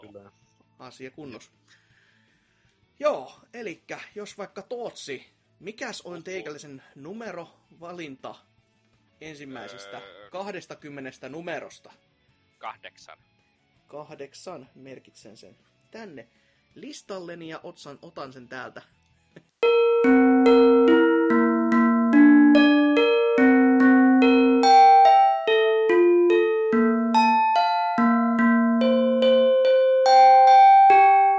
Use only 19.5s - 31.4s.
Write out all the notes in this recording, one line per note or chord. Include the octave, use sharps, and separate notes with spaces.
A#4
C4
A#4
E4
A#3
A#3
D4
D5
A#4
C4
C4
A#4
G5
E5
A4
F4
A4
A#3
A5
F5
A#3
A#3
C5
C5
C5
G5
G5
G4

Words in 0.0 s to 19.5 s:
Kyllä. asia kunnossa. Joo, eli jos vaikka Tootsi, mikäs on teikällisen numerovalinta ensimmäisestä Öö. 20 numerosta? Kahdeksan. Kahdeksan, merkitsen sen tänne listalleni ja otsan, otan sen täältä